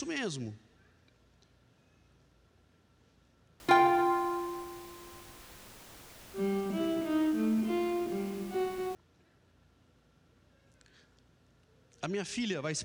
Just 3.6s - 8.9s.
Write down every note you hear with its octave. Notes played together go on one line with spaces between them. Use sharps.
F4 G5
G3
E4
D#4
A3
F4
G3
F#4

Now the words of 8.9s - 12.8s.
A minha filha vai se